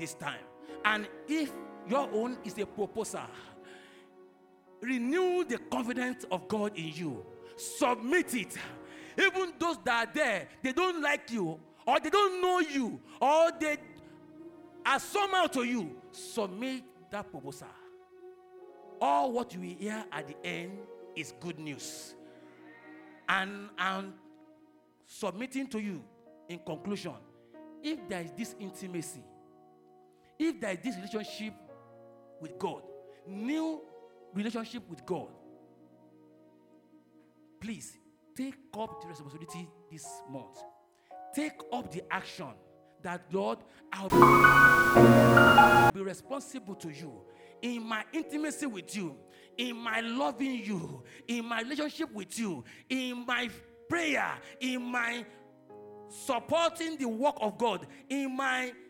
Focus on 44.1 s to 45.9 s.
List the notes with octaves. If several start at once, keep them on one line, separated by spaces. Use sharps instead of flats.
C#3 F3 B3 B5
C#6
D#6
F#6
B2 A#3 C#4 F4
F6
F6
G#5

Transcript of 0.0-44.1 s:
this time. And if your own is a proposal, renew the confidence of God in you. Submit it. Even those that are there, they don't like you, or they don't know you, or they as somehow to you, submit that proposal. All what you hear at the end is good news. And I'm submitting to you in conclusion if there is this intimacy, if there is this relationship with God, new relationship with God, please take up the responsibility this month. Take up the action that, Lord, I'll